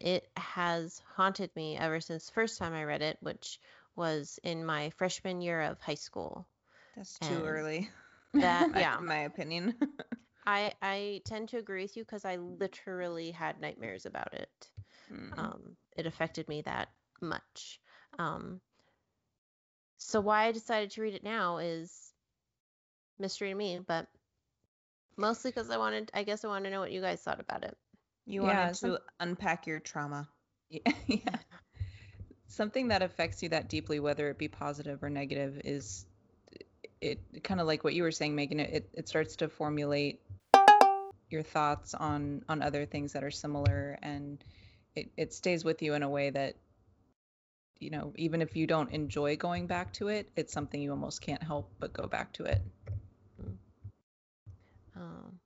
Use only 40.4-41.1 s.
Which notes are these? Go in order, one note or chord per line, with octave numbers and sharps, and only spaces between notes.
G4
G#4
G4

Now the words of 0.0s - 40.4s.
it has haunted me ever since the first time I read it, which was in my freshman year of high school. That's too And early. That yeah, In my opinion. I I tend to agree with you because I literally had nightmares about it. Mm. Um, it affected me that much. Um, so why I decided to read it now is mystery to me, but mostly because I wanted, I guess I wanted to know what you guys thought about it. you Yeah, wanted some- to unpack your trauma. Yeah. yeah. Something that affects you that deeply, whether it be positive or negative, is it kind of like what you were saying, Megan. It, it starts to formulate